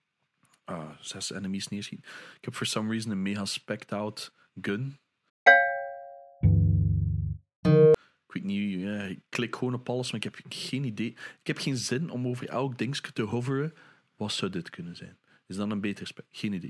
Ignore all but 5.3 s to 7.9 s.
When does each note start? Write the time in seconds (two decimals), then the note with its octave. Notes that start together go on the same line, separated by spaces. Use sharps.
5.46 C#5 F5 G5
6.43 D2 G2 E3
7.65 D3 D#3 F3